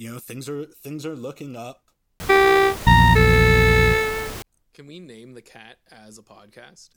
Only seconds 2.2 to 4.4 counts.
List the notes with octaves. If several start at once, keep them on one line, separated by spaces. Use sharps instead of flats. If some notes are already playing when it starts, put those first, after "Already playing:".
G4
A#1 E2 A#5
A4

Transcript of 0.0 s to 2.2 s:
You know, things are things are looking up.